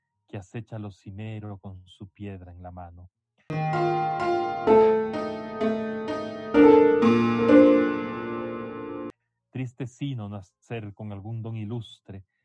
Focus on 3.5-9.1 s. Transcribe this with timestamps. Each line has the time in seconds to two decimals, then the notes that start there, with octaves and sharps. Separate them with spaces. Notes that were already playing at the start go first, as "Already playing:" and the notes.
Already playing: D#3
3.73 F4
4.20 F4
4.67 A3 A4
5.13 D#4
5.61 A3
6.08 D#4
6.54 D4 A#4
6.63 A4
6.71 A#4
7.02 A#2
7.39 A#4
7.48 D4 C5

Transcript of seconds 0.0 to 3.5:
que acecha lo cimero con su piedra en la mano.